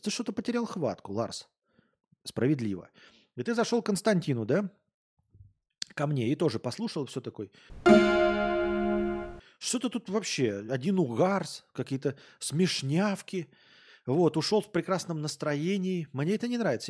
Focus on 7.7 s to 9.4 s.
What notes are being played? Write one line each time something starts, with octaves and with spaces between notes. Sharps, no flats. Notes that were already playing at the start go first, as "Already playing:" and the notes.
G#3 F4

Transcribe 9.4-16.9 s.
Что-то тут вообще, один угарс, какие-то смешнявки. Вот, ушел в прекрасном настроении. Мне это не нравится.